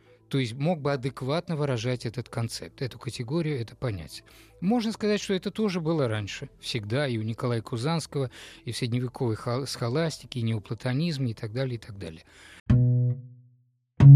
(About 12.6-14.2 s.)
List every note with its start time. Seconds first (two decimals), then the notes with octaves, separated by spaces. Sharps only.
12.70 B2
14.00 C#3